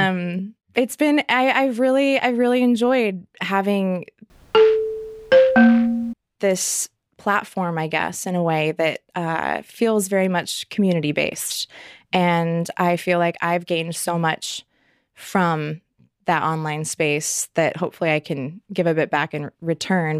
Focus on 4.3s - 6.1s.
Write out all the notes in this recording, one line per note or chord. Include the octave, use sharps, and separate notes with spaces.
A4
C5
A#3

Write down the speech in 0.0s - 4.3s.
Um, it's been I, I've really I really enjoyed having